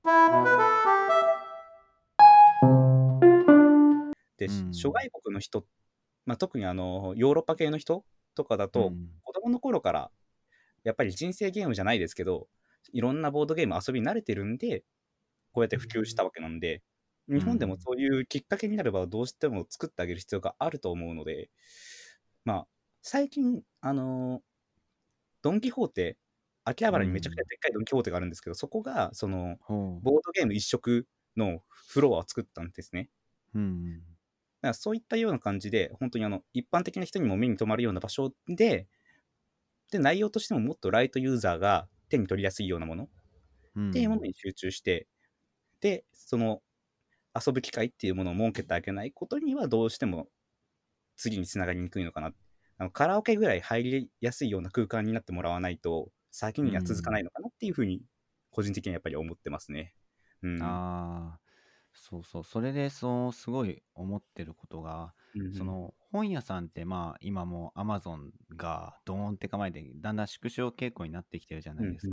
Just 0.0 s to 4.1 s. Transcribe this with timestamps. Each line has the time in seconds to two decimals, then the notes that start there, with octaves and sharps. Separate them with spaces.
0.06 E4
0.30 B2
0.45 B4
0.58 A4
0.86 G4
1.09 E5
2.19 G#5
2.62 C3
3.22 F4
3.48 D4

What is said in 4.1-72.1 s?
で、うん、諸外国の人、まあ、特にあの、ヨーロッパ系の人とかだと、うん、子供の頃から、やっぱり人生ゲームじゃないですけど、いろんなボードゲーム遊び慣れてるんで、こうやって普及したわけなんで、日本でもそういうきっかけになればどうしても作ってあげる必要があると思うので、まあ、最近、あのー、ドン・キホーテ、秋葉原にめちゃくちゃでっかいドン・キホーテがあるんですけど、そこが、その、ボードゲーム一色のフロアを作ったんですね。うん。だからそういったような感じで、本当にあの、一般的な人にも目に留まるような場所で、で、内容としてももっとライトユーザーが手に取りやすいようなものっていうものに集中して、で、その、遊ぶ機会っていうものを設けてあげないことにはどうしても次につながりにくいのかなあのカラオケぐらい入りやすいような空間になってもらわないと、先には続かないのかなっていうふうに、個人的にはやっぱり思ってますね。うん、ああ、そうそう、それでそうすごい思ってることが、うんうん、その本屋さんってまあ今もアマゾンがドーンって構えてだんだん縮小傾向になってきてるじゃないですか。